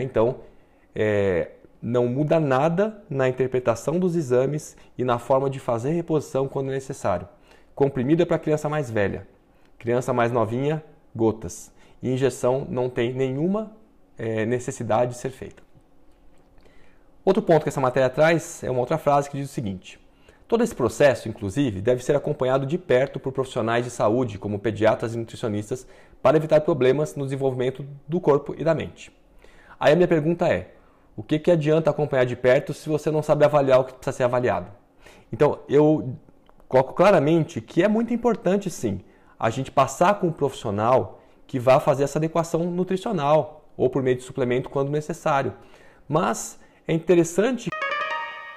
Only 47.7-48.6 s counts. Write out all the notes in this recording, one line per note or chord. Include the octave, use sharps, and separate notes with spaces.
D#5
C#5
D5
D#5
A#5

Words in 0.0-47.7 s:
Então é, não muda nada na interpretação dos exames e na forma de fazer reposição quando necessário. Comprimido é para criança mais velha, criança mais novinha, gotas. E injeção não tem nenhuma é, necessidade de ser feita. Outro ponto que essa matéria traz é uma outra frase que diz o seguinte: Todo esse processo, inclusive, deve ser acompanhado de perto por profissionais de saúde, como pediatras e nutricionistas, para evitar problemas no desenvolvimento do corpo e da mente. Aí a minha pergunta é: o que, que adianta acompanhar de perto se você não sabe avaliar o que precisa ser avaliado? Então, eu coloco claramente que é muito importante, sim, a gente passar com um profissional que vá fazer essa adequação nutricional ou por meio de suplemento quando necessário. Mas é interessante